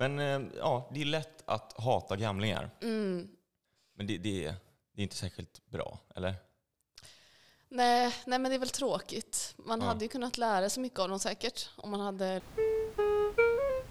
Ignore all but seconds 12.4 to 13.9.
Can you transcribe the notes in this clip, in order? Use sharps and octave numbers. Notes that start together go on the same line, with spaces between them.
A4
G#4
A#4
C#5
C5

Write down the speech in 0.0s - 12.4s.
Men eh, ja, det är lätt att hata gamlingar. Mm. Men det, det, är, det är inte särskilt bra, eller? Nej, nej, men det är väl tråkigt. Man Ja. hade ju kunnat lära sig mycket av dem säkert om man hade